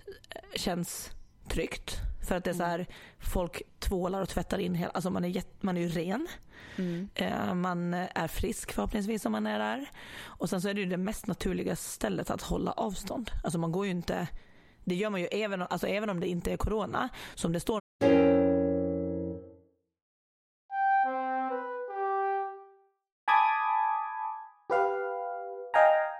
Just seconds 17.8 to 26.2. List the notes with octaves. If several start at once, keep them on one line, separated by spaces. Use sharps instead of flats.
F2 C#4 E4 A#4 C5 G5
G5
C4
B4
G4
G#5 A5 B5 D6 D#6 G#6
G4 B4 F5
D#5 F5 G5 G#5 A#5